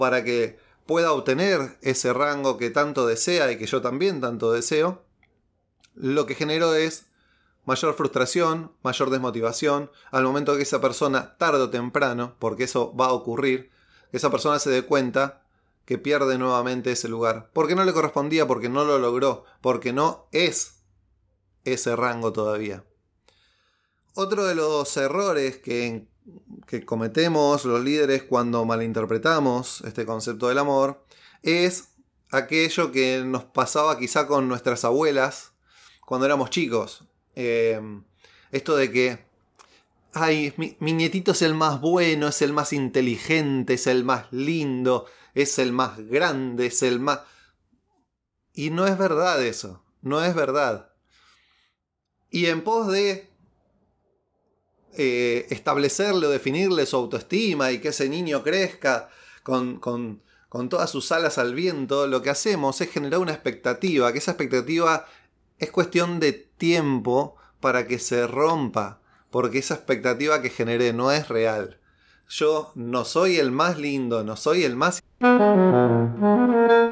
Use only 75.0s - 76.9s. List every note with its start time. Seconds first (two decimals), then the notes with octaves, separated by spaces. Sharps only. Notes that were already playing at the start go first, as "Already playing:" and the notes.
75.23 B3
75.39 G#3
75.55 F#3
75.71 B2
75.87 A#2
76.19 G#3
76.36 B3
76.47 B3
76.52 A#3
76.68 A#3